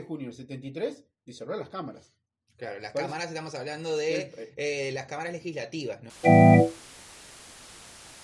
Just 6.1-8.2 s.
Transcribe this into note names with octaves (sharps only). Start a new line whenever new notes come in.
A2 E3 G3 B3 E5 G5